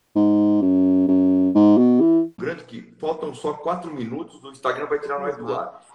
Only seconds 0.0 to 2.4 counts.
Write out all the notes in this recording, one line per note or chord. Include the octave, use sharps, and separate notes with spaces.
G#2
F#2
F#2
G#2
B2
E3